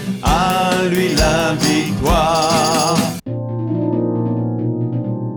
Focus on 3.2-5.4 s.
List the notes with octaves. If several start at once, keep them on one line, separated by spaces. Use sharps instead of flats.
A#2 C4 D4
A#2
E4
D#4
F3 D4
C#4 D#4
A#3 C4 D4
A#2
B3 C#4
A#2
B2 C#4 D#4
B2
C4 D4
G3